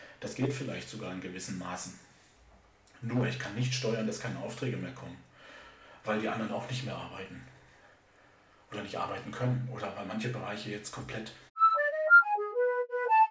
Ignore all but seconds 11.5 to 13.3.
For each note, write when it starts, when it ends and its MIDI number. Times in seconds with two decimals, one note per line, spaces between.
11.57 11.74 88
11.76 11.87 74
11.91 12.07 75
12.09 12.19 89
12.22 12.33 80
12.37 12.51 68
12.55 12.81 71
12.90 13.05 71
13.08 13.22 81